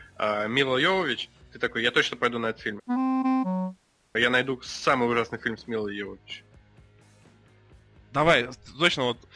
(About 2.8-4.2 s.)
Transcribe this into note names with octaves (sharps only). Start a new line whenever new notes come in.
B3
C4
C4
F#3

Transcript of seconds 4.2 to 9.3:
А я найду самый ужасный фильм с Милой Йовович. Давай, точно, вот